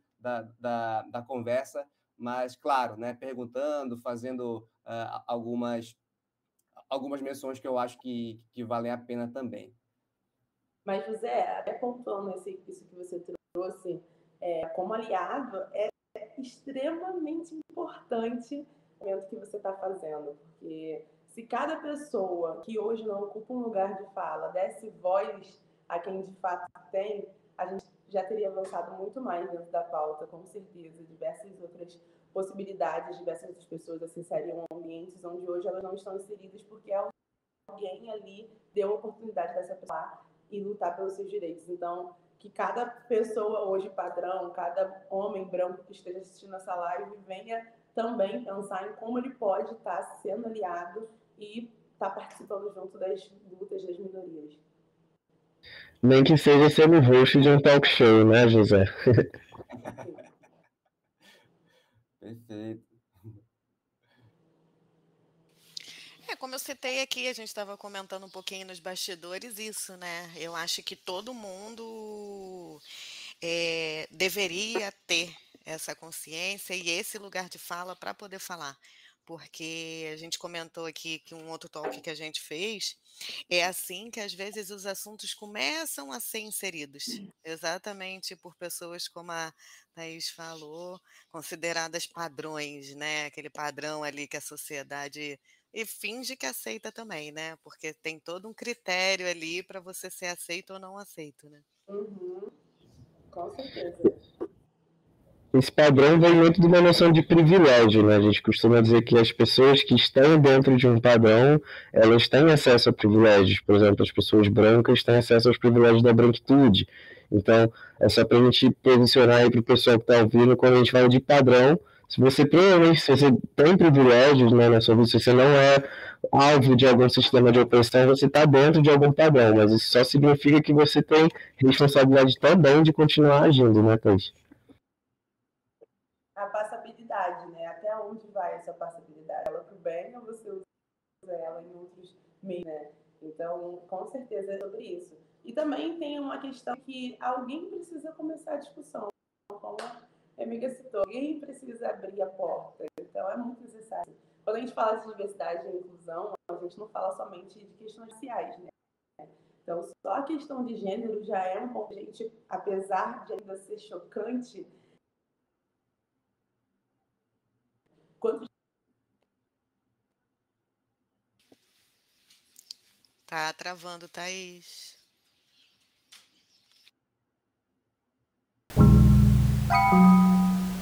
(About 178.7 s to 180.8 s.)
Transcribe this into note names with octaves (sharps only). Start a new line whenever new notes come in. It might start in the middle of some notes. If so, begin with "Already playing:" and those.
C2 F#2 B2 D3 E3 G#3
F5 G5 B5 D#6 C#7
F#3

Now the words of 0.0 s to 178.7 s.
da, da, da conversa, mas, claro, né, perguntando, fazendo uh, algumas, algumas menções que eu acho que, que valem a pena também. Mas, José, até pontuando esse, isso que você trouxe, é, como aliado, é extremamente importante movimento que você está fazendo, porque se cada pessoa que hoje não ocupa um lugar de fala desse voz a quem de fato tem, a gente já teria avançado muito mais dentro da pauta, com certeza. Diversas outras possibilidades, diversas outras pessoas acessariam ambientes onde hoje elas não estão inseridas porque alguém ali deu a oportunidade dessa pessoa e lutar pelos seus direitos. Então, que cada pessoa hoje padrão, cada homem branco que esteja assistindo essa live venha também pensar em como ele pode estar sendo aliado e estar participando junto das lutas das minorias. Nem que seja sendo host de um talk show, né, José? Perfeito. É, como eu citei aqui, a gente estava comentando um pouquinho nos bastidores isso, né? Eu acho que todo mundo é, deveria ter essa consciência e esse lugar de fala para poder falar. Porque a gente comentou aqui que um outro talk que a gente fez é assim que às vezes os assuntos começam a ser inseridos, exatamente por pessoas como a Thaís falou, consideradas padrões, né? Aquele padrão ali que a sociedade e finge que aceita também, né? Porque tem todo um critério ali para você ser aceito ou não aceito, né? Uhum. Com certeza. Esse padrão vem muito de uma noção de privilégio, né? A gente costuma dizer que as pessoas que estão dentro de um padrão, elas têm acesso a privilégios. Por exemplo, as pessoas brancas têm acesso aos privilégios da branquitude. Então, é só para a gente posicionar aí para o pessoal que está ouvindo, quando a gente fala de padrão, se você provavelmente se você tem privilégios né, na sua vida, se você não é alvo de algum sistema de opressão, você está dentro de algum padrão, mas isso só significa que você tem responsabilidade também de continuar agindo, né, Thais? A passabilidade, né? Até onde vai essa passabilidade? Ela para o bem ou você usa ela em outros meios, né? Então, com certeza é sobre isso. E também tem uma questão que alguém precisa começar a discussão, como a amiga citou, alguém precisa abrir a porta. Então, é muito necessário. Quando a gente fala de diversidade e inclusão, a gente não fala somente de questões sociais, né? Então, só a questão de gênero já é um ponto, gente, apesar de ainda ser chocante, Tá travando, Thaís.